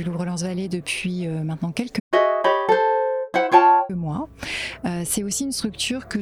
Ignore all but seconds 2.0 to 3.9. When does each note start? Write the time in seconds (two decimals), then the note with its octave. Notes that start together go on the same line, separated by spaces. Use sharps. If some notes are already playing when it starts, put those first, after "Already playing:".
2.13 F#4 G#4 D#5 E5
2.44 G4 C#5 D#5 B5
2.69 A4 C5
3.34 E4 C5 F#5
3.52 F4 C#5 G5 A5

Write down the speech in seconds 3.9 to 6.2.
mois. Euh, c'est aussi une structure que